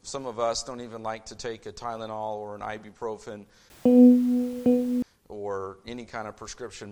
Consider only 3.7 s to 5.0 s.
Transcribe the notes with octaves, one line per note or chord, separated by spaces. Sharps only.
B3
B3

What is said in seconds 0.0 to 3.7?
some of us don't even like to take a Tylenol or an ibuprofen